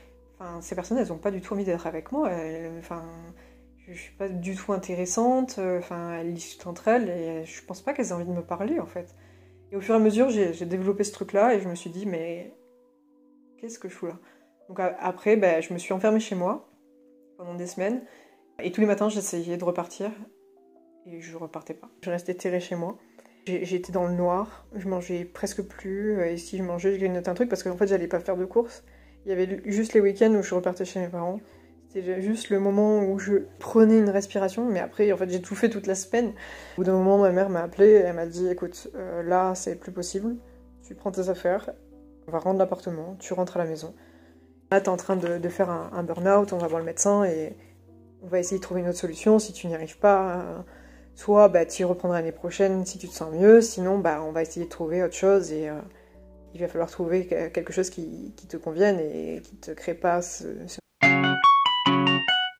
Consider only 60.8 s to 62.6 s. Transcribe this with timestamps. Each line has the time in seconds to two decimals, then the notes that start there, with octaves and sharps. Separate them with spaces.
61.03 C#3 F#3 C#4 F5
61.24 F#5
61.44 C#6
61.66 B5
61.86 C#3 F#3 C#4 B5
62.07 A#5
62.28 F#5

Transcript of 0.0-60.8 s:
Enfin, ces personnes, elles n'ont pas du tout envie d'être avec moi. enfin, je suis pas du tout intéressante. Enfin, elles discutent entre elles et je pense pas qu'elles aient envie de me parler en fait. Et au fur et à mesure, j'ai développé ce truc-là et je me suis dit mais qu'est-ce que je fous là? Donc après, ben, je me suis enfermée chez moi pendant des semaines. Et tous les matins, j'essayais de repartir. Et je repartais pas. Je restais terrée chez moi. J'étais dans le noir. Je mangeais presque plus. Et si je mangeais, je grignotais un truc parce qu'en fait, j'allais pas faire de courses. Il y avait juste les week-ends où je repartais chez mes parents. C'était juste le moment où je prenais une respiration, mais après, en fait, j'ai tout fait toute la semaine. Au bout d'un moment, ma mère m'a appelé et elle m'a dit Écoute, euh, là, c'est plus possible. Tu prends tes affaires on va rendre l'appartement, tu rentres à la maison. Là, tu es en train de, faire un, burn-out, on va voir le médecin et on va essayer de trouver une autre solution. Si tu n'y arrives pas, soit bah, tu y reprendras l'année prochaine si tu te sens mieux, sinon bah, on va essayer de trouver autre chose et euh, il va falloir trouver quelque chose qui, te convienne et qui te crée pas ce,